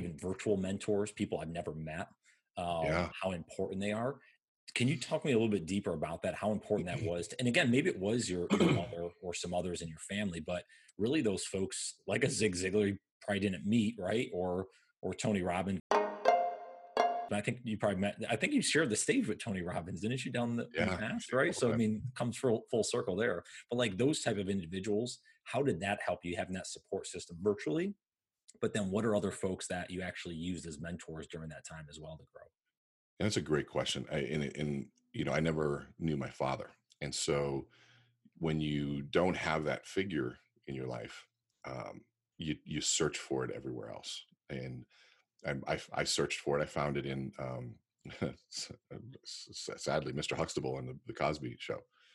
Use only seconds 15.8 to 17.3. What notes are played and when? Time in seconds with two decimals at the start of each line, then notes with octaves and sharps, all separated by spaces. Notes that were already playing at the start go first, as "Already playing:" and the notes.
15.91 G#3 D#4
16.25 C5 F5
16.97 C#5 F5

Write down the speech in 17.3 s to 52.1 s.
But I think you probably met. I think you shared the stage with Tony Robbins, didn't you, down the, yeah, the past, right? So I mean, comes full full circle there. But like those type of individuals, how did that help you having that support system virtually? But then, what are other folks that you actually used as mentors during that time as well to grow? That's a great question. I, and, and you know, I never knew my father, and so when you don't have that figure in your life, um, you you search for it everywhere else. And I, I, I searched for it. I found it in um, sadly Mr. Huxtable on the, the Cosby Show.